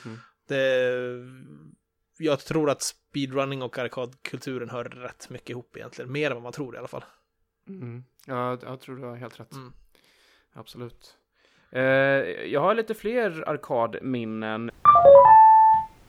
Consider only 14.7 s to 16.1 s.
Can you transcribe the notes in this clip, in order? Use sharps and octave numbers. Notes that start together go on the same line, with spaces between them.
D6
F5
C#5
B5
A5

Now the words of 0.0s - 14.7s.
mm. Det, jag tror att speedrunning och arkadkulturen hör rätt mycket ihop egentligen. Mer än vad man tror i alla fall. Mm. Ja, jag tror du har helt rätt. Mm. Absolut. Eh, jag har lite fler arkadminnen,